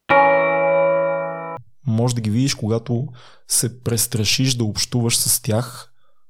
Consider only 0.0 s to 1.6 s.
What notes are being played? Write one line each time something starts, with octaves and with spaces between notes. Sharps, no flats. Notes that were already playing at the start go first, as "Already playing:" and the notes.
E3 C#4 A#4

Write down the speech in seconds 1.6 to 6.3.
може да ги видиш, когато се престрашиш да общуваш с тях